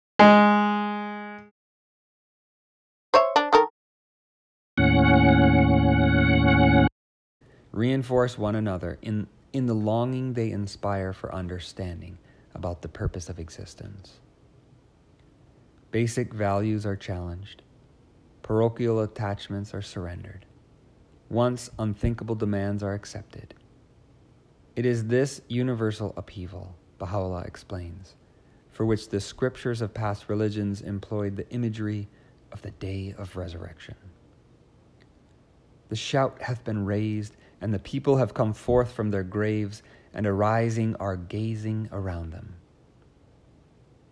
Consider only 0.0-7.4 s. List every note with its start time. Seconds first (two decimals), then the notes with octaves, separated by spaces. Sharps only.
0.19 G#3
3.14 C5 C#5 E5
3.36 D4
3.53 D#3 A4 A#4
4.78 D#2 A2 C#4 F#5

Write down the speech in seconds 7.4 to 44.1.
reinforce one another in, in the longing they inspire for understanding about the purpose of existence. Basic values are challenged, parochial attachments are surrendered. Once unthinkable demands are accepted. It is this universal upheaval, Baha'u'llah explains, for which the scriptures of past religions employed the imagery of the day of resurrection. The shout hath been raised, and the people have come forth from their graves, and arising are gazing around them.